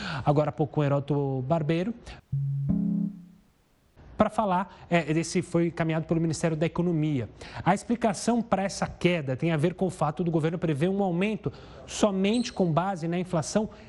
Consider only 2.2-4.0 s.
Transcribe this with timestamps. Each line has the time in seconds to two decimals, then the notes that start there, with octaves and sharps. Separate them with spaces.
2.33 C#3
2.69 F3 G#3 C#4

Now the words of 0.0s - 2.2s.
agora há pouco com o Heroto Barbeiro,